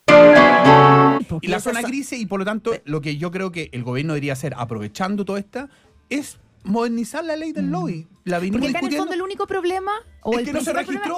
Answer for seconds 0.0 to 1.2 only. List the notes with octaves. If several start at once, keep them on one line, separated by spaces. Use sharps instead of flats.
F3 A#3 D4 F4 G#4 D5
F#3 B3 C5 E5 G#5
C#3 A3 C#4 F#4 A4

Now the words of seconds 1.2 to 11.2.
y porque la esas zona son- grises, y por lo tanto, lo que yo creo que el gobierno debería hacer, aprovechando todo esta, es modernizar la ley del lobby. La venimos Mm. Porque acá en el discutiendo. fondo el único problema o Es el que no se registró.